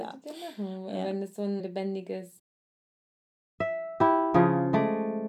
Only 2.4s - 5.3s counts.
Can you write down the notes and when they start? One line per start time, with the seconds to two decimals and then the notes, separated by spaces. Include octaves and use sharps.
3.60 E5
4.00 E4 G4
4.34 C#3 F3 G#4
4.73 G#3 A3 D5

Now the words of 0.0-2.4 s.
ja. ihr machen, ja. wenn es so ein lebendiges